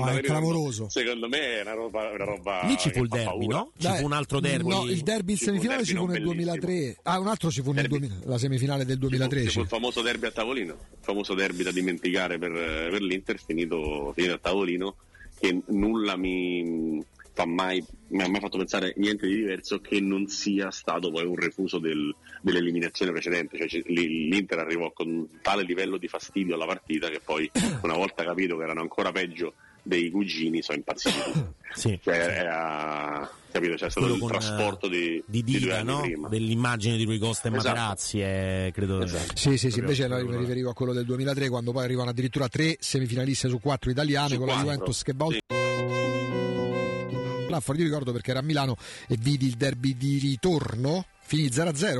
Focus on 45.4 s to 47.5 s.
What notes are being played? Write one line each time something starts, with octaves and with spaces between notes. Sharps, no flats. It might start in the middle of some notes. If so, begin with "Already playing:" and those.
B2 C5
B2
C5
C4
F#3 B4
B2
C5
B2
C3 B4